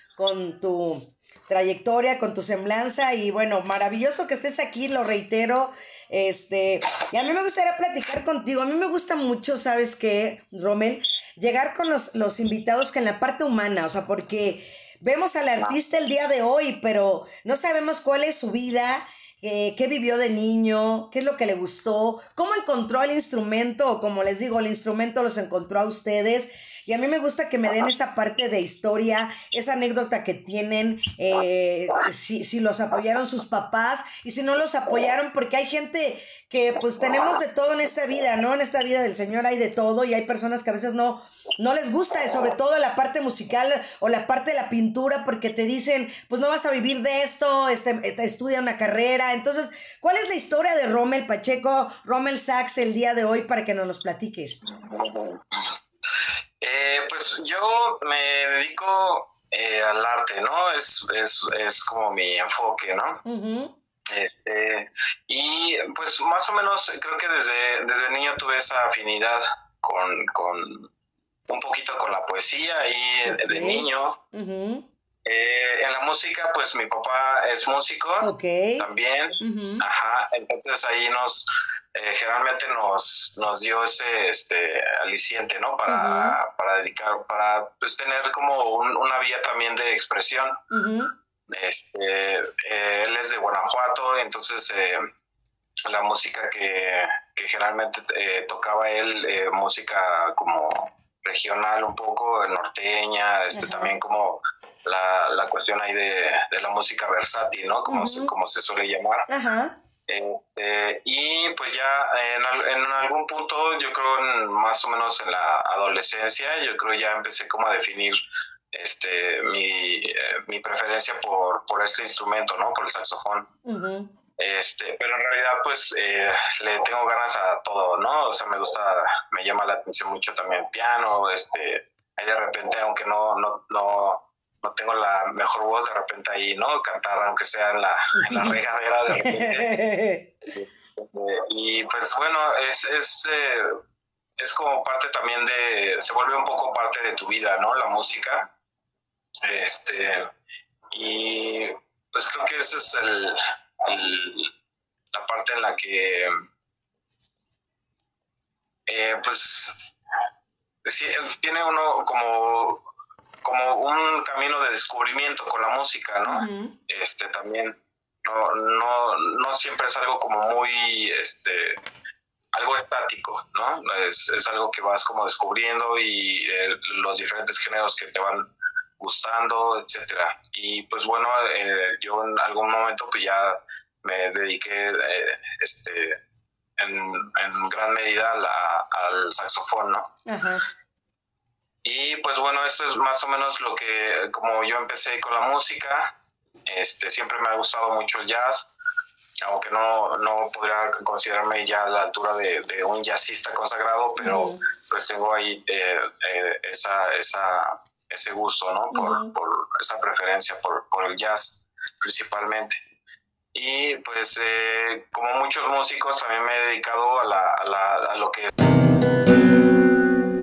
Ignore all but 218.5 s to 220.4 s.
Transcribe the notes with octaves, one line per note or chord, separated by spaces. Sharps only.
E2 C3 D#3
B3
F#3 B3 C4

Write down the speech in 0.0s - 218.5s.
con tu, trayectoria, con tu semblanza y bueno, maravilloso que estés aquí, lo reitero. Este, y a mí me gustaría platicar contigo. A mí me gusta mucho, ¿sabes qué, Rommel? Llegar con los, los invitados que en la parte humana, o sea, porque vemos al artista el día de hoy, pero no sabemos cuál es su vida, eh, qué vivió de niño, qué es lo que le gustó, cómo encontró el instrumento, o como les digo, el instrumento los encontró a ustedes. Y a mí me gusta que me den esa parte de historia, esa anécdota que tienen, eh, si, si los apoyaron sus papás y si no los apoyaron, porque hay gente que pues tenemos de todo en esta vida, ¿no? En esta vida del Señor hay de todo y hay personas que a veces no, no les gusta, sobre todo la parte musical o la parte de la pintura, porque te dicen, pues no vas a vivir de esto, este, estudia una carrera. Entonces, ¿cuál es la historia de Rommel Pacheco, Rommel Sachs el día de hoy para que nos los platiques? Eh, pues yo me dedico eh, al arte, ¿no? Es, es, es como mi enfoque, ¿no? Este, y pues más o menos creo que desde, desde niño tuve esa afinidad con, con un poquito con la poesía y de niño. Eh, en la música, pues mi papá es músico también. Ajá, entonces ahí nos, eh, generalmente nos, nos dio ese este, aliciente, ¿no? Para, para dedicar, para pues, tener como una vía también de expresión. Este, eh, él es de Guanajuato, entonces eh, la música que, generalmente eh, tocaba él, música como regional un poco, norteña, este, también como la, cuestión ahí de, la música versátil, ¿no? Como, se, como se suele llamar. Este, y pues ya en, en, algún punto, yo creo más o menos en la adolescencia, yo creo ya empecé como a definir este mi, eh, mi preferencia por, por este instrumento, ¿no? Por el saxofón. Este, pero en realidad pues eh, le tengo ganas a todo, ¿no? O sea, me gusta, me llama la atención mucho también el piano, este, ahí de repente, aunque no, no, no, no tengo la mejor voz, de repente ahí, ¿no? Cantar, aunque sea en la, en la regadera de repente. y pues bueno, es, es, eh, es como parte también de, se vuelve un poco parte de tu vida, ¿no? La música. Este, y pues creo que esa es el, la parte en la que, eh, pues, tiene uno como, como un camino de descubrimiento con la música, ¿no? Este, también no, no, no siempre es algo como muy, este, algo estático, ¿no? Es, es algo que vas como descubriendo y eh, los diferentes géneros que te van gustando, etcétera. Y pues bueno, eh, yo en algún momento pues ya me dediqué eh, este en, gran medida al saxofón, ¿no? Y pues bueno, eso es más o menos lo que, como yo empecé con la música, este, siempre me ha gustado mucho el jazz, aunque no, no podría considerarme ya a la altura de, un jazzista consagrado, pero pues tengo ahí eh, esa, esa ese gusto, ¿no? Por, esa preferencia por, el jazz principalmente. Y pues eh, como muchos músicos también me he dedicado a, la, a, lo que